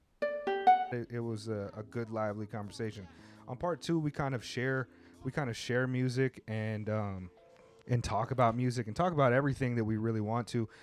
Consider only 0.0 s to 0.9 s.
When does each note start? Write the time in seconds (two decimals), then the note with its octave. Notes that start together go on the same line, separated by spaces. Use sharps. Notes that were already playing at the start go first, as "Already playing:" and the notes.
0.22 D5
0.47 G4
0.67 F#5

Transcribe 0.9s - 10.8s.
It, it was a, a good, lively conversation. On part two, we kind of share, we kind of share music and um, and talk about music and talk about everything that we really want to.